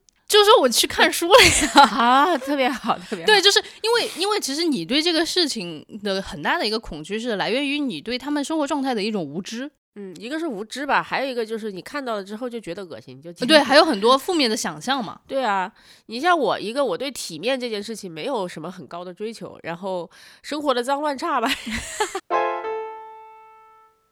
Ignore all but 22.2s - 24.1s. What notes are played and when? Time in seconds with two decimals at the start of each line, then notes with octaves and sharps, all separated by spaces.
22.30 F4 A4 C5 E5 G#5
22.64 A4